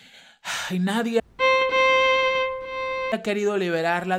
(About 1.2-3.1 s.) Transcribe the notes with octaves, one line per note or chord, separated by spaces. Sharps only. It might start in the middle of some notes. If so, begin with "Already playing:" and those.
C5
C5
C5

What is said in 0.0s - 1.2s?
y nadie